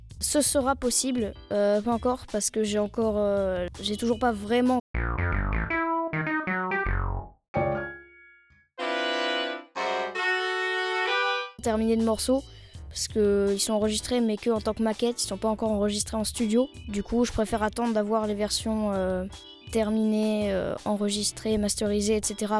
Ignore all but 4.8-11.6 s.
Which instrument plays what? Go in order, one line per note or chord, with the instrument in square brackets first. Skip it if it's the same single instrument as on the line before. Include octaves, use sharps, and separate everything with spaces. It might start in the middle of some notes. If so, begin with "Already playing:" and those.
[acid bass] A#1
F2
G1
A1
E4
D#3
D#4
F#3
G4
F#1
[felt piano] C#2 C#5 D5 G5 C#7
F6 G#6
[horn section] C4 D4 E4 F4 B4
F#2 G3 G#3 F#4 C5 E5
F#4 A4
G4 B4 G5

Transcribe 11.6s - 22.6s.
terminé de morceaux, parce que ils sont enregistrés, mais que en tant que maquette, ils sont pas encore enregistrés en studio. Du coup, je préfère attendre d'avoir les versions euh, terminées, euh, enregistrées, masterisées, etc.